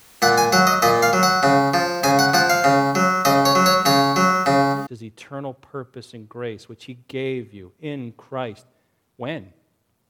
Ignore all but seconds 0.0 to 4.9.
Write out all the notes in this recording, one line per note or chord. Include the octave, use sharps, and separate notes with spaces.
A#2 F#5
G#5
F#3 F#5
D#5
A#2 D#5
F5
F#3
F#5
C#3
F3
C#3 G#5
F#5
F3 F#5
F5
C#3
F#3
C#3 D#5
C#5
F#3
C#5
C#3 C#5
F#3
C#3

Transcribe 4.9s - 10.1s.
His eternal purpose and grace, which He gave you in Christ. When?